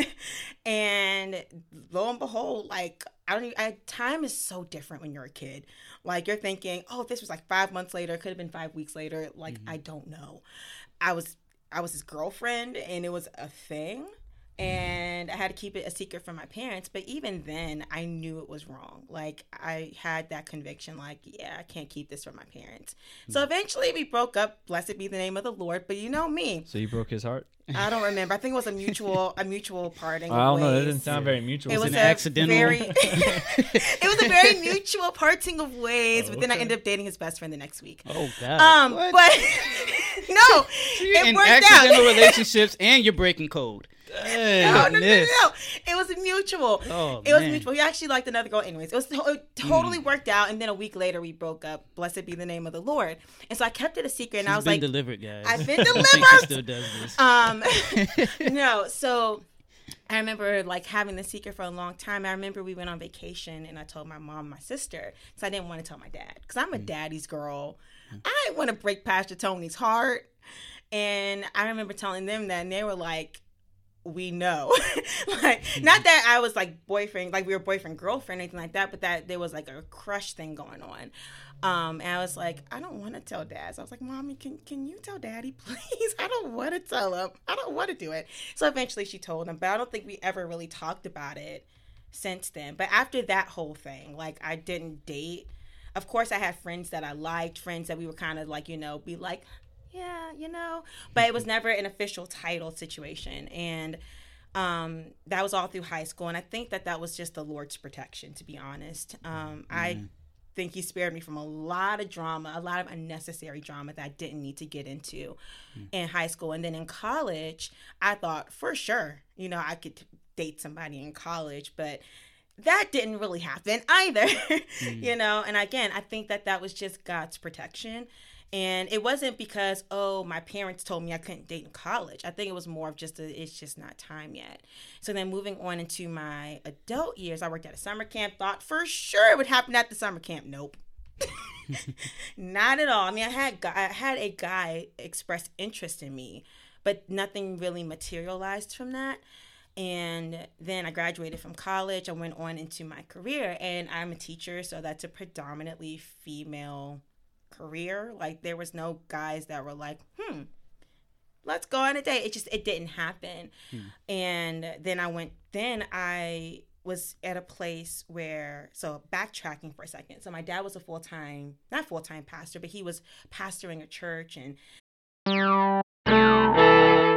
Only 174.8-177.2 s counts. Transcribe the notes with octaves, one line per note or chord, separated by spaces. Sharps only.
G3
C2 A3
E3 A4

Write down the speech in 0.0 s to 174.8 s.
and lo and behold, like, I don't even, I, time is so different when you're a kid. Like, you're thinking, oh, this was like five months later, it could have been five weeks later. Like, mm-hmm. I don't know. I was, I was his girlfriend, and it was a thing. And I had to keep it a secret from my parents. But even then, I knew it was wrong. Like I had that conviction, like, yeah, I can't keep this from my parents. So eventually, we broke up. Blessed be the name of the Lord. But you know me, So you broke his heart? I don't remember. I think it was a mutual a mutual parting. I don't know. That didn't sound very mutual. It was an accidental- Very, it was a very mutual parting of ways. But then I okay. ended up dating his best friend the next week. Oh God. Um, What? but no, You're it in worked accidental out. relationships and you're breaking code. No, no, no, no, no. It was mutual. Oh, it was man. mutual. He actually liked another girl, anyways. It was it totally worked out. And then a week later, we broke up. Blessed be the name of the Lord. And so I kept it a secret. And I was been like, delivered, guys. I've been delivered. still does this. um, no. So I remember like having the secret for a long time. I remember we went on vacation, and I told my mom, and my sister, because I didn't want to tell my dad, because I'm a daddy's girl. I didn't want to break Pastor Tony's heart. And I remember telling them that, and they were like, we know. like, not that I was like boyfriend, like we were boyfriend, girlfriend, anything like that, but that there was like a crush thing going on. Um, and I was like, I don't want to tell dad. So I was like, Mommy, can, can you tell daddy, please? I don't want to tell him. I don't want to do it. So eventually she told him, but I don't think we ever really talked about it since then. But after that whole thing, like I didn't date. Of course, I had friends that I liked, friends that we were kind of like, you know, be like, yeah, you know, but it was never an official title situation. And um, that was all through high school. And I think that that was just the Lord's protection, to be honest. Um, I think He spared me from a lot of drama, a lot of unnecessary drama that I didn't need to get into in high school. And then in college, I thought for sure, you know, I could date somebody in college, but that didn't really happen either, mm. you know. And again, I think that that was just God's protection. And it wasn't because, oh, my parents told me I couldn't date in college. I think it was more of just a, it's just not time yet. So then moving on into my adult years, I worked at a summer camp, thought for sure it would happen at the summer camp. Nope. not at all. I mean, I had I had a guy express interest in me, but nothing really materialized from that. And then I graduated from college. I went on into my career, and I'm a teacher, so that's a predominantly female career. Like there was no guys that were like, hmm, let's go on a date. It just it didn't happen. And then I went. Then I was at a place where so backtracking for a second. So my dad was a full time, not full time pastor, but he was pastoring a church, and